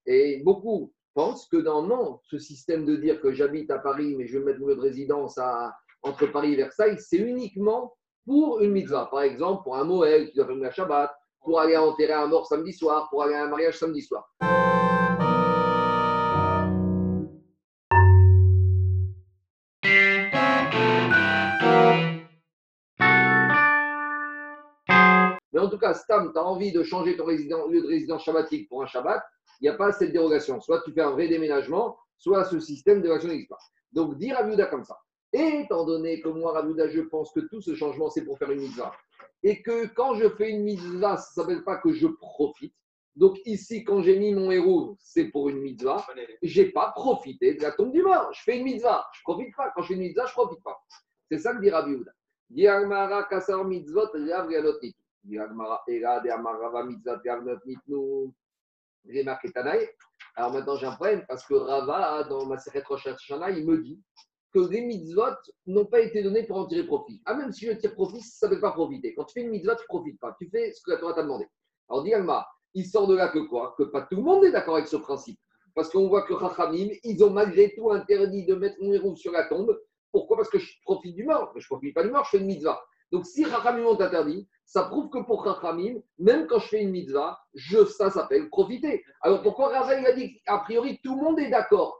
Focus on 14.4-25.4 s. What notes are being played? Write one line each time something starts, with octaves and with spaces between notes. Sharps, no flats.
B1 F3 A4 C5 G5
D#3 B3 A#4 D5 D#5
F#2 D#3 F#5
F#2
G3 B6 C7
D#2 C4 C#4 C#5 E5
B2 F3 A3
G2 E4 G5 F#6
E3 F#3 A#3
C2 F#4 A4
D4 D5
F#3 G#4 C5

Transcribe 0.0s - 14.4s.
Et beaucoup pensent que dans non, ce système de dire que j'habite à Paris, mais je vais mettre lieu de résidence à, entre Paris et Versailles, c'est uniquement pour une mitzvah. Par exemple, pour un Moël qui doit faire une Shabbat, pour aller enterrer un mort samedi soir, pour aller à un mariage samedi soir.